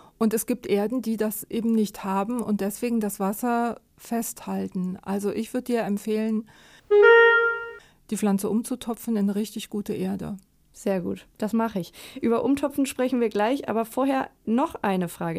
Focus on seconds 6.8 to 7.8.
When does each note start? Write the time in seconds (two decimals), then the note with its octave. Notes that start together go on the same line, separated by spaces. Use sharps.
6.91 G#4
7.02 A#4